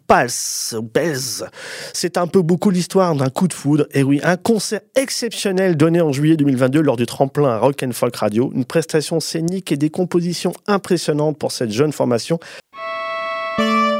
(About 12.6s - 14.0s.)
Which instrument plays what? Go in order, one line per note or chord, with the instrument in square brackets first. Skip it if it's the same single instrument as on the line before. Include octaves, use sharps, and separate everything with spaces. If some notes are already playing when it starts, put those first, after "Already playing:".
[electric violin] E5 C#6
[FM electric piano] A3 [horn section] D5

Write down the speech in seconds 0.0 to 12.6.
Pals, Pels, c'est un peu beaucoup l'histoire d'un coup de foudre. Et oui, un concert exceptionnel donné en juillet 2022 lors du tremplin Rock and Folk Radio. Une prestation scénique et des compositions impressionnantes pour cette jeune formation